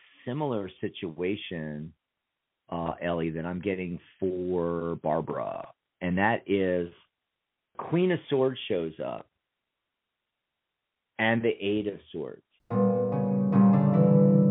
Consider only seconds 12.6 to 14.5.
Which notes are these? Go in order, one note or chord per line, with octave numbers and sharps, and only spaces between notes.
A#2 G3 B3
C#3 C#4
A#2 C#3 G3 C#4
D3 D4
E3 E4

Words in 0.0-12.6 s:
similar situation uh, Ellie, that I'm getting for Barbara, and that is Queen of Swords shows up and the Eight of Swords.